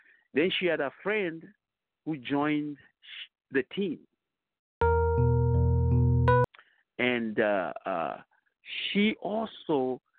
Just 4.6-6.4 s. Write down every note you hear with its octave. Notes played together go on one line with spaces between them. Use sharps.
E2 A#4
B2
E2
B2
B4